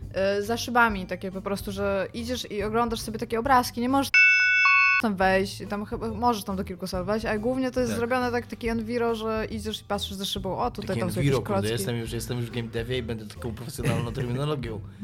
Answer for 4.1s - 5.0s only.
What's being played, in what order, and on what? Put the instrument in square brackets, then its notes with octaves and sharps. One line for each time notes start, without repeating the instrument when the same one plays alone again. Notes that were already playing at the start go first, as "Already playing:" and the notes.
[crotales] F#6 C#7 E7
F#6
C#6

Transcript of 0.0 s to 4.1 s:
Y, Za szybami, takie po prostu, że idziesz i oglądasz sobie takie obrazki, nie możesz